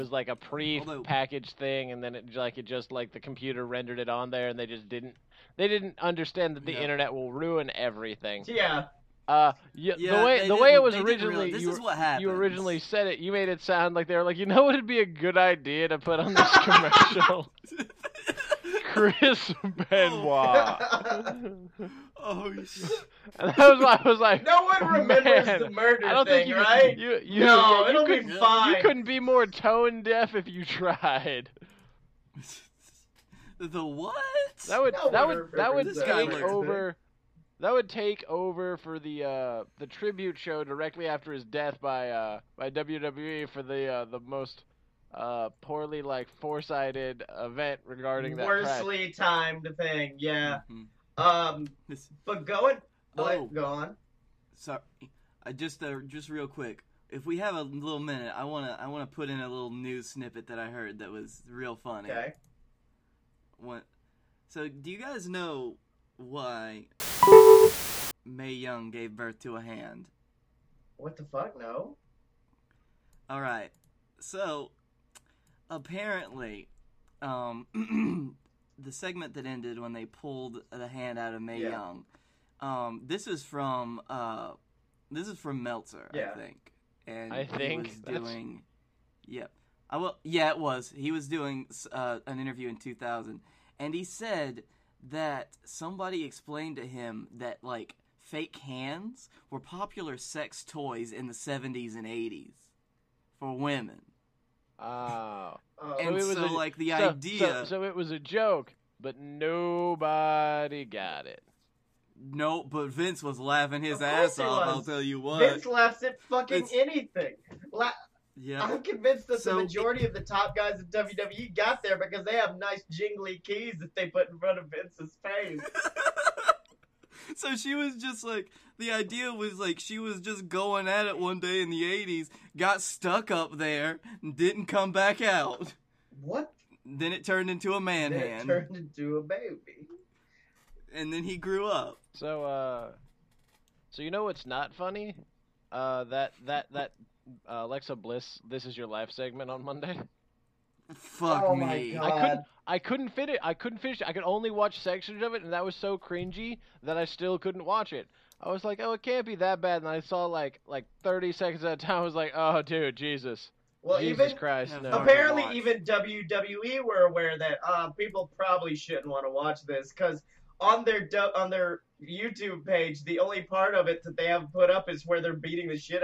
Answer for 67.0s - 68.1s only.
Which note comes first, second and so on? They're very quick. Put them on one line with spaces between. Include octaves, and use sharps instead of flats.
B5 G4 A4